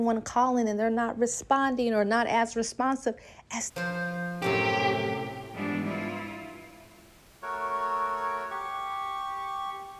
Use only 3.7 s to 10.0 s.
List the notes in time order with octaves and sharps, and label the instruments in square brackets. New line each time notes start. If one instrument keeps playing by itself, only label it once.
[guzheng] F3 C5
[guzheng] F#2 A2 C3 [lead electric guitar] G4
[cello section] G#2 E3 F3 G3 B3 D4
E4 F4
[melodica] A3 F#4 A#4 C#5
G4 C#6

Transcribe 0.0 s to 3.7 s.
one calling and they're not responding or not as responsive as